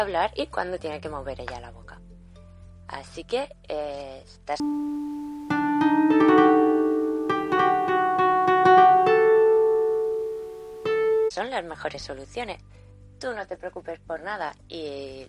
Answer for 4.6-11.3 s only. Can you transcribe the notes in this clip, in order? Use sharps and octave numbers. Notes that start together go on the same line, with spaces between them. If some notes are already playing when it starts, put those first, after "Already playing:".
Already playing: D4
D4
D#4
A4
G4
F#4
G4
G4
F#4
G4
F#4
F#4
F#4
F#4
G4
A4
A4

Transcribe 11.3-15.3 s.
son las mejores soluciones. Tú no te preocupes por nada y